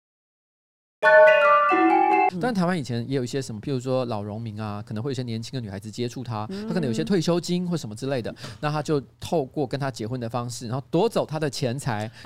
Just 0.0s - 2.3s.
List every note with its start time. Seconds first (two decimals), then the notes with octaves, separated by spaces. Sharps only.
1.02 A4 D#5 A5 C#6 F#6 A6
1.26 D5 B6 D#7 F7
1.42 D6 F6
1.69 E4 F#4 F#5 E7
1.90 G5 G#5
2.10 G4 F#5 E7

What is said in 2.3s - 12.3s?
但台湾以前也有一些什么，譬如说老农民啊，可能会有一些年轻的女孩子接触他，他可能有些退休金或什么。什么之类的，那他就透过跟他结婚的方式，然后夺走他的钱财，